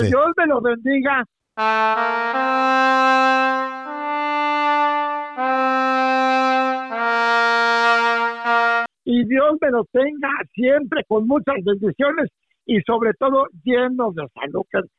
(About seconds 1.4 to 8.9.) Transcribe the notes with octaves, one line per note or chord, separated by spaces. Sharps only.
A3
A#3
C4
D4
C4
A#3
A#3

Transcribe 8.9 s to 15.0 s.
y Dios me lo tenga siempre con muchas bendiciones y sobre todo lleno de salud, que,